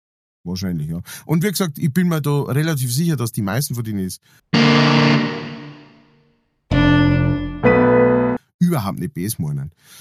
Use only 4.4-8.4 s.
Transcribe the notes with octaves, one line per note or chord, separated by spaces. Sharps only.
D3 A#3
F1 D4
B1 A3 B3 B4 B6 D#7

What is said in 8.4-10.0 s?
überhaupt nicht besser meinen.